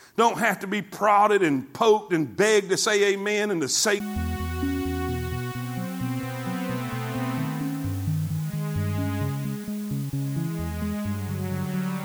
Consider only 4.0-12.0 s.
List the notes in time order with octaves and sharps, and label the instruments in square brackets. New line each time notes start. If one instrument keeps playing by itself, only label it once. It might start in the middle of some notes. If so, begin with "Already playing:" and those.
Already playing: [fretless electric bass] G#3 [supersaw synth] F#4
[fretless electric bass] E2
E2
C#4
E2
B2
B2
[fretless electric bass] B2 [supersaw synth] C4
[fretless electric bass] F#3
[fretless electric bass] B2 [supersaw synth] B3
[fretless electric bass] B2
[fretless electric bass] F#3 [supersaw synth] A3
[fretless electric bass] B2
B2
B2
D#3
C#4
G2
D#3
[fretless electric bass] D#3 [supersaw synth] G#3
[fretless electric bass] D#3
G2
C#4
C#3
G#3
G#3
C#3
[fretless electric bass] C#3 [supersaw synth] G#3
[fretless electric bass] E3
E2
G#3
[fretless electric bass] G2 [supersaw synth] F#3
[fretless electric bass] D3
[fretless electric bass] D3 [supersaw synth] G3
[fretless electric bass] F#3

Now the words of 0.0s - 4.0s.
Don't have to be prodded and poked and begged to say amen and to say